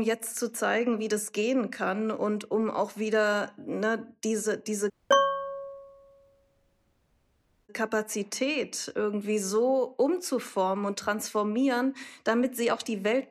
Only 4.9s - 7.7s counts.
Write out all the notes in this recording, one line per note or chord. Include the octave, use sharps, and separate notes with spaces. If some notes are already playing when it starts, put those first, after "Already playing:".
C#5 C#6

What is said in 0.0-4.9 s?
jetzt zu zeigen, wie das gehen kann und um auch wieder ne, diese, diese